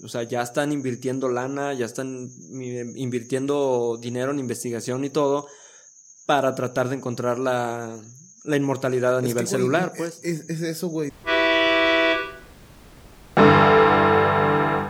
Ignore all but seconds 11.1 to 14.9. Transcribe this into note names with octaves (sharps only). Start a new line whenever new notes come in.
E4 F#4 G4 B4 E5
E2 G2 D3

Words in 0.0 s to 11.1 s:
O sea, ya están invirtiendo lana, ya están mi- invirtiendo dinero en investigación y todo para tratar de encontrar la, la inmortalidad a Es nivel que, celular, es- pues. Es, es eso, güey.